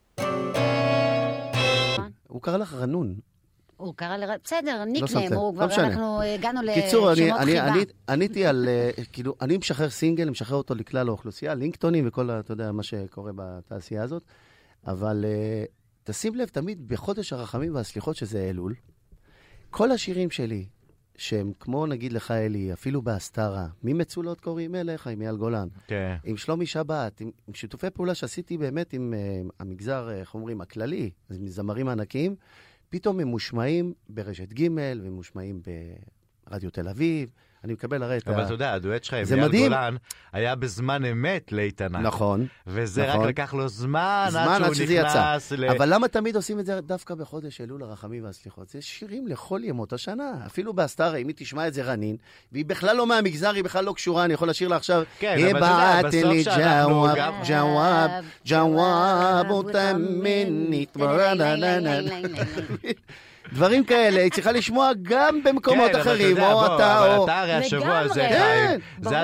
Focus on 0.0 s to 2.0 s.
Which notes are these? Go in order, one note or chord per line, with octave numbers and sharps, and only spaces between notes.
C3 F#3 C4 D4 F#4 G#4
B2 D#3 C4 C#4 D5 E5
A#1 B2 C4 C5 E5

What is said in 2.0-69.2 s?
רנין. הוא קרא לך רנון. הוא קרא ל... בסדר, ניקניים, לב, הוא לא כבר. אנחנו הגענו קיצור, אני, לשמות אני, חיבה. אני, עניתי על, אה, כאילו, אני משחרר סינגל, משחרר אותו לכלל האוכלוסייה, לינקטונים וכל, אתה יודע, מה שקורה בתעשייה הזאת, אבל אה, תשים לב, תמיד בחודש הרחמים והסליחות, שזה אלול, כל השירים שלי, שהם כמו נגיד לך אלי, אפילו בהסתרה, ממצולות קוראים אליך, עם אייל גולן, כן. עם שלומי שבת, עם, עם שיתופי פעולה שעשיתי באמת עם uh, המגזר, אה, איך אומרים, הכללי, אז עם זמרים ענקיים, פתאום הם מושמעים ברשת ג' ומושמעים ברדיו תל אביב. אני מקבל הרי את אבל אתה יודע, הדואט שלך עם מדהים. גולן היה בזמן אמת לאיתנה. נכון. וזה רק נכון. לקח לו זמן זמן עד עד שהוא יצא. נכנס ל... אבל למה תמיד עושים את זה דווקא בחודש אלול הרחמים והסליחות? זה שירים לכל ימות השנה. אפילו בהסתרה, אם היא תשמע את זה רנין, והיא בכלל לא מהמגזר, היא בכלל לא קשורה, אני יכול לשיר לה עכשיו, כן, "אה, אבל אתה יודע, בסוף שאנחנו ג'וואב, גם- ג'וואב, ג'וואב אותה מינית, דברים כאלה, היא צריכה לשמוע גם במקומות כן, אבל אתה אחרים, יודע, או בוא, אתה אבל או... אתה הרי השבוע. הזה, כן, זה ברור.